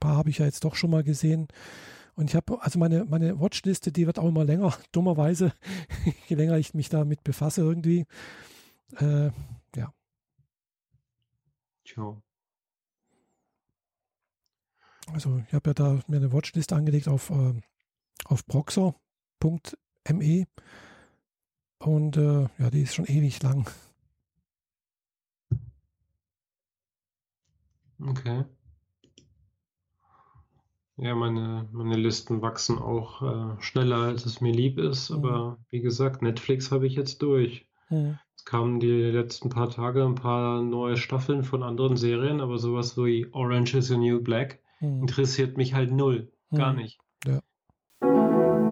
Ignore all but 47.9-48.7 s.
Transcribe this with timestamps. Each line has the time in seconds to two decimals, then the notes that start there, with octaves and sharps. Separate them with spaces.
48.02 E3 B3 C#4 F#4
48.16 A3
48.30 E3 A3 B3 F#4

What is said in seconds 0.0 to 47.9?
paar habe ich ja jetzt doch schon mal gesehen. Und ich habe, also meine, meine Watchliste, die wird auch immer länger, dummerweise, je länger ich mich damit befasse irgendwie. Äh. Tja. Also ich habe ja da mir eine Watchliste angelegt auf äh, auf proxer.me und äh, ja, die ist schon ewig lang. Okay. Ja, meine, meine Listen wachsen auch äh, schneller, als es mir lieb ist. Mhm. Aber wie gesagt, Netflix habe ich jetzt durch. Mhm. Kamen die letzten paar Tage ein paar neue Staffeln von anderen Serien, aber sowas wie Orange is the New Black mhm. interessiert mich halt null. Gar mhm. nicht. Ja.